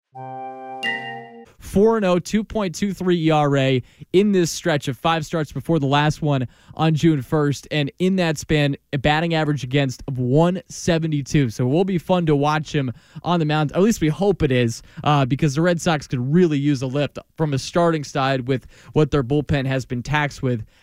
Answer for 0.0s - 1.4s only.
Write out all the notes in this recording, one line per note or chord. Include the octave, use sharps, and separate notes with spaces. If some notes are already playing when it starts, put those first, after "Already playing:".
C3 G5
A#3 A#6 B6 F7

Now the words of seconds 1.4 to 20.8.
4 0, 2.23 ERA in this stretch of five starts before the last one on June 1st. And in that span, a batting average against of 172. So it will be fun to watch him on the mound. At least we hope it is, uh, because the Red Sox could really use a lift from a starting side with what their bullpen has been taxed with